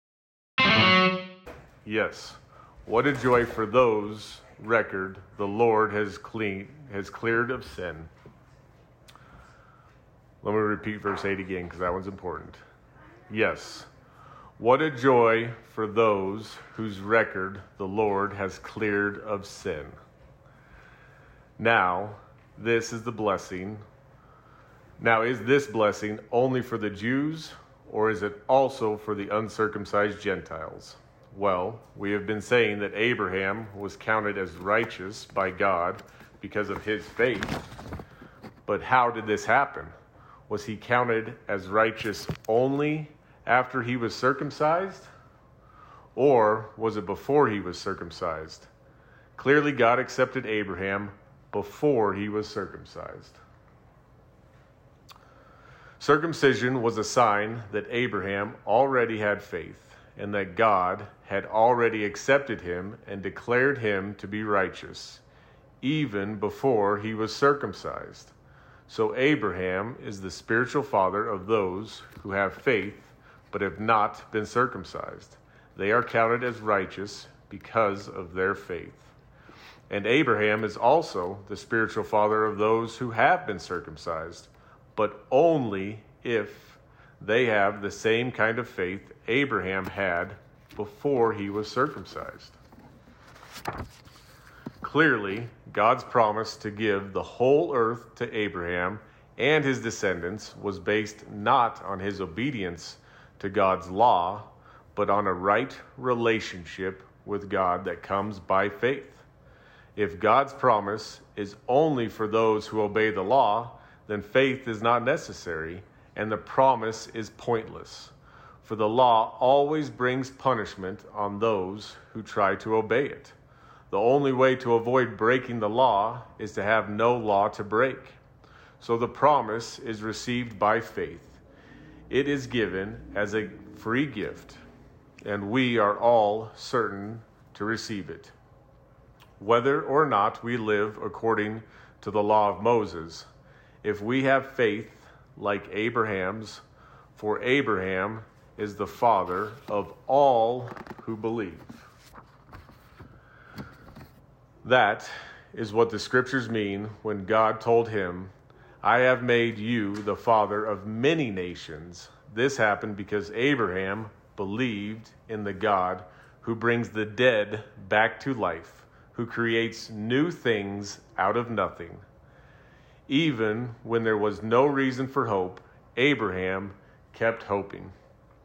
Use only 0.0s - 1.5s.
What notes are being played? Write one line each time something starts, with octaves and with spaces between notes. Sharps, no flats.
C4
G3
A3
A2
F#3